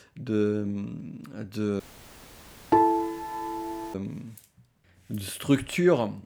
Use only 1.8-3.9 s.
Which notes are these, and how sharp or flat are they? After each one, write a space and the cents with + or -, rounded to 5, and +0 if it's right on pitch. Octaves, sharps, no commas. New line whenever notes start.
E4 +25 A4 +0 A5 -15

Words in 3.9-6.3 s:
de structure.